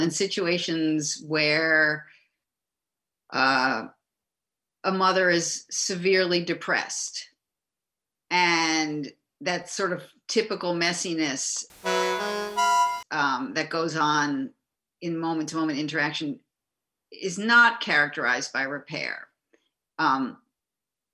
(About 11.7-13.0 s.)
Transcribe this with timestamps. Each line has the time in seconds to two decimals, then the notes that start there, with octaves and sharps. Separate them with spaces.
11.85 F#3 B4 E5
12.19 G#3
12.58 F5 B5